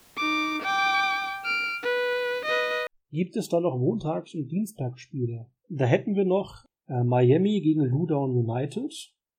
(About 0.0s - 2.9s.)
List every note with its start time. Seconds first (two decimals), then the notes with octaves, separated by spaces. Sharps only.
0.18 D#4 D6
0.63 G5 D6
1.44 F6 D7
1.83 B4
2.45 B4 D#5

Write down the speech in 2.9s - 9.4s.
gibt es dann noch Montags- und Dienstagsspiele. Da hätten wir noch äh, Miami gegen Loudown United.